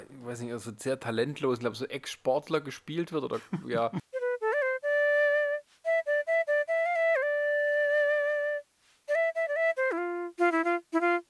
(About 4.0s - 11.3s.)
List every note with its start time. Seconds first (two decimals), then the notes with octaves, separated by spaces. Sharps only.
4.13 C5
4.20 B4
4.41 A4
4.53 D5
4.62 C5
4.83 D5
5.85 E5
6.06 D5
6.27 E5
6.47 D5
6.68 E5
6.86 F5
6.95 E5
7.16 C5
7.22 D5
9.08 D5
9.15 E5
9.35 E5
9.48 D5
9.56 E5
9.77 C5
9.91 E4
9.98 F4
10.39 F4
10.52 E4
10.64 F4
10.93 E4
11.01 F4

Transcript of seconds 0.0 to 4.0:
ich weiß nicht, also sehr talentlosen, glaube so Ex-Sportler gespielt wird oder ja.